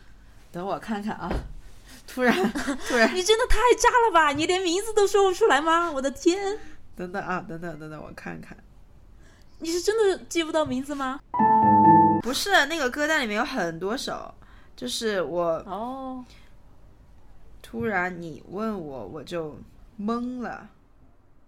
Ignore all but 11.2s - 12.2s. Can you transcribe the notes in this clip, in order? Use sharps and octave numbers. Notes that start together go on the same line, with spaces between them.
B5
A3 A5
G#2 A5
E3 A5